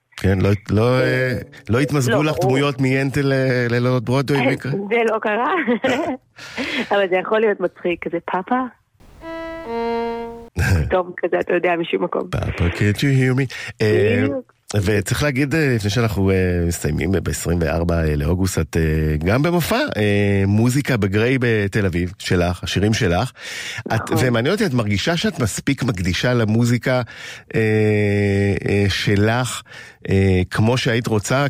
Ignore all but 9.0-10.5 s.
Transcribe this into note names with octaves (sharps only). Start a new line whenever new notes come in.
E4
A#3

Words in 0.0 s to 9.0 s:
כן, לא, לא, אה, לא התמזגו לא, לך ברור. דמויות מיינטל אה, ללילות ברודווי? מקרה? זה לא קרה, אבל זה יכול להיות מצחיק, כזה פאפה,